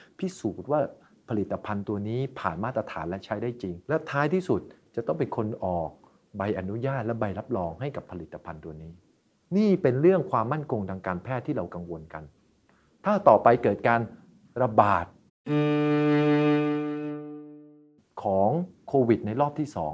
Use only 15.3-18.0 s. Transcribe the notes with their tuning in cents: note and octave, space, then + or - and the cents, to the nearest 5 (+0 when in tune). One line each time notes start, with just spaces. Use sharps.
D3 +25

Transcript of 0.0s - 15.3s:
พิสูจน์ว่าผลิตภัณฑ์ตัวนี้ผ่านมาตรฐานและใช้ได้จริง และท้ายที่สุดจะต้องเป็นคนออกใบอนุญาตและใบรับรองให้กับผลิตภัณฑ์ตัวนี้นี่เป็นเรื่องความมั่นคงทางการแพทย์ที่เรากังวลกันถ้าต่อไปเกิดการระบาด